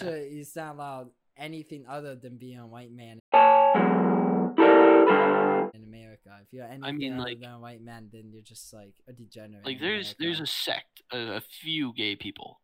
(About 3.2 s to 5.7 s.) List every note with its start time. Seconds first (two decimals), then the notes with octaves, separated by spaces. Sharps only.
3.34 C#5 G#5 A5
3.75 E2 F#3 G#3
4.58 E4 G4 A4 A#4 D5
5.07 D3 G3 F4 A4 B4